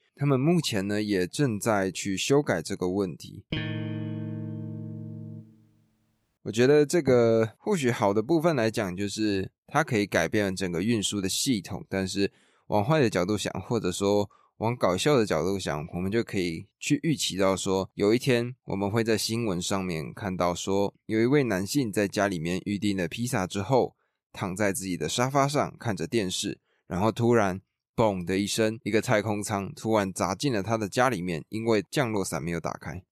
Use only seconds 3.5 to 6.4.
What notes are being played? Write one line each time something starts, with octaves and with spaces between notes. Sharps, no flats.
A2 D#3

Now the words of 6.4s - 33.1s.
我觉得这个或许好的部分来讲，就是它可以改变整个运输的系统，但是。往坏的角度想，或者说往搞笑的角度想，我们就可以去预期到说，有一天我们会在新闻上面看到说，有一位男性在家里面预订了披萨之后，躺在自己的沙发上看着电视，然后突然“嘣”的一声，一个太空舱突然砸进了他的家里面，因为降落伞没有打开。